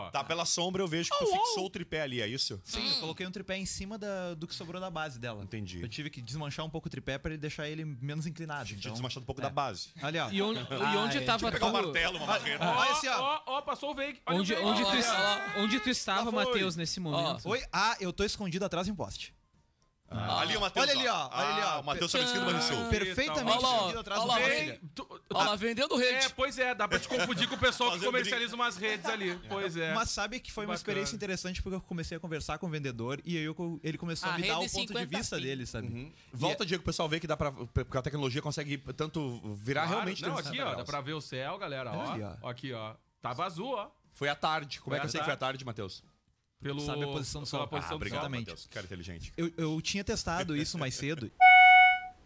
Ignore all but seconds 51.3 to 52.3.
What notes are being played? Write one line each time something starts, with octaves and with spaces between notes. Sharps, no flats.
F#5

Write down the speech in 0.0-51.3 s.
Tá pela sombra, eu vejo que tu fixou o tripé ali, é isso? Sim, eu coloquei um tripé em cima da- do que sobrou da base dela. Entendi. Eu tive que desmanchar um pouco o tripé pra ele deixar ele menos inclinado. Tinha Então, desmanchado um pouco é. da base. Ali, ó. E onde, e onde tava Pegar um tu- martelo, uma marreta. Ó, Olha assim, ó. ó, ó, passou o veículo. Olha Onde, onde, tu, onde tu estava. Matheus, nesse momento? Oi? Ah, eu tô escondido atrás de um poste. Ah, ali o Matheus. Olha ali, ó. Olha ali, ó. Ah, o Matheus tá vestido do Banrisul. Perfeitamente Olha lá, atrás olha do lá. Vem, tu- Olha lá, vendendo rede. É, pois é, dá pra te confundir com o pessoal que comercializa umas redes ali. Pois é. Mas sabe que foi uma Bacana. experiência interessante porque eu comecei a conversar com o vendedor e aí eu- ele começou a, A me dar o ponto de 50 vista pi. dele, sabe? Uhum. Volta, Diego, o pessoal vê que dá pra. Porque a tecnologia consegue tanto virar Claro. realmente Não, 360 aqui, ó, dá pra ver o céu, galera, ó. Ali, ó. Aqui, ó. Tava azul, ó. Foi à tarde. Como Foi é que eu sei que foi à tarde, Matheus? Pelo, Sabe a posição do sol. posição Ah, do obrigado, sol. Matheus. Cara inteligente. Eu, eu tinha testado isso mais cedo.